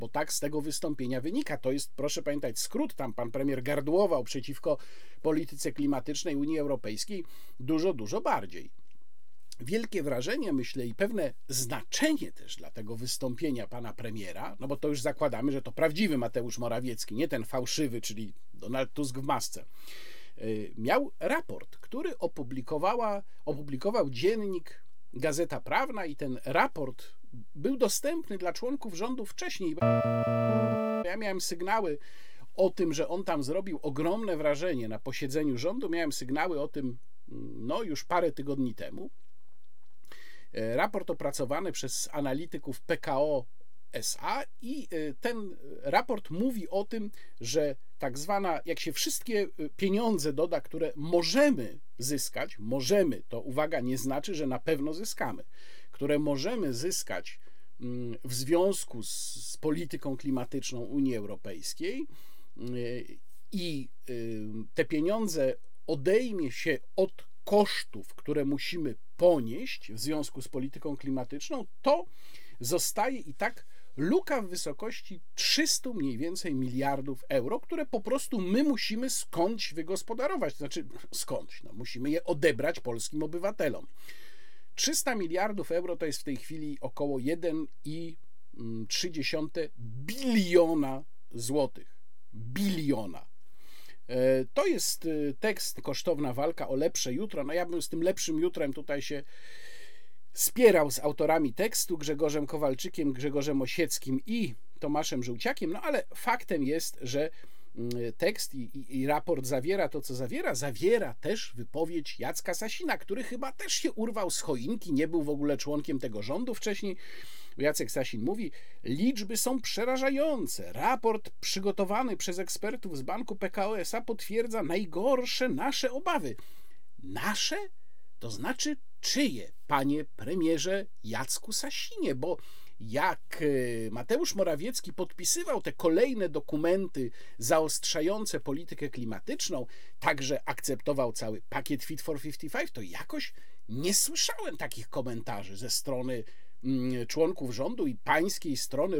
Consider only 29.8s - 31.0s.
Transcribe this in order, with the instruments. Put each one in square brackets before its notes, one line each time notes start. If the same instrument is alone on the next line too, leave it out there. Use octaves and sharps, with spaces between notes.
[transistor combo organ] A#2 D5 E5
A#2
A#2
A3
A3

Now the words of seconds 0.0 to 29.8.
bo tak z tego wystąpienia wynika. To jest, proszę pamiętać, skrót. Tam pan premier gardłował przeciwko polityce klimatycznej Unii Europejskiej dużo, dużo bardziej. Wielkie wrażenie, myślę, i pewne znaczenie też dla tego wystąpienia pana premiera, no bo to już zakładamy, że to prawdziwy Mateusz Morawiecki, nie ten fałszywy, czyli Donald Tusk w masce miał raport, który opublikowała, opublikował dziennik Gazeta Prawna i ten raport był dostępny dla członków rządu wcześniej, bo